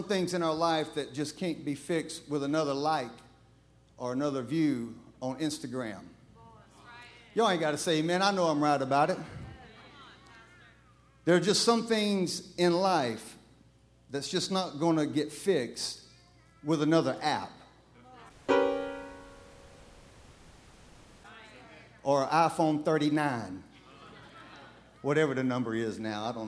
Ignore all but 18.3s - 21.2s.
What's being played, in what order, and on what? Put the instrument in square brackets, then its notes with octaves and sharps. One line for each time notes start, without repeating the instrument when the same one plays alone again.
[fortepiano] C#4 G4 A#4 B4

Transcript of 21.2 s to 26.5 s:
or iPhone 39, whatever the number is now. I don't